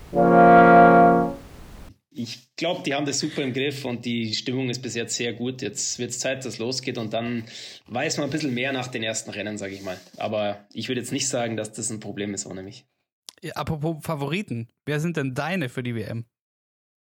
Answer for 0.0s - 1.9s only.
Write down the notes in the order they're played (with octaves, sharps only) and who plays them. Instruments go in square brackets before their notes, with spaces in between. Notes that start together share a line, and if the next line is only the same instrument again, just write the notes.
[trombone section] C#3 F3 A#3 C#4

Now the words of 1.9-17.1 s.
ich glaube, die haben das super im Griff und die Stimmung ist bis jetzt sehr gut. Jetzt wird es Zeit, dass es losgeht und dann weiß man ein bisschen mehr nach den ersten Rennen, sage ich mal. Aber ich würde jetzt nicht sagen, dass das ein Problem ist ohne mich. Ja, apropos Favoriten, wer sind denn deine für die WM?